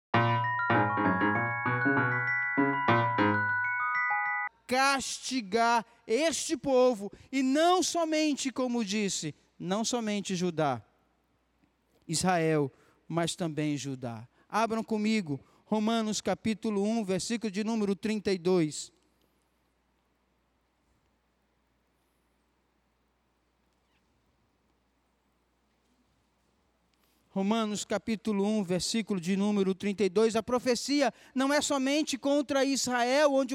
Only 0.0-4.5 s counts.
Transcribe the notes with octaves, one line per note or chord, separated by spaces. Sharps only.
A#2 B5
B5
A#6
F6
A#2
G#2 G#5
C#6
G#2
F#2 G#6
G#2 G#6
A#2 C#7
C#7
B2 F#6
C#3 F#6
B2 F6
B6
B6
B6
C#3 B5
B5
A#2 B5
B5
G#2 F#6
F#6
F#6
C#7
D#6
B6
G#5
B6